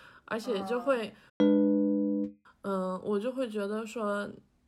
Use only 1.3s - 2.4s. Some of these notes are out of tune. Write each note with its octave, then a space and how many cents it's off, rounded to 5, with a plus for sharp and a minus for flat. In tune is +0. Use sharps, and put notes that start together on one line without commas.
G#3 +5 D4 +25 B4 +0